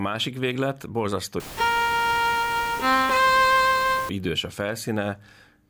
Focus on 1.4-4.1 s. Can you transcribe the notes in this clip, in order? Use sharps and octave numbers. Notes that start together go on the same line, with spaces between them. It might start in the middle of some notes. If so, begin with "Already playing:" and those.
A#4
C4
C5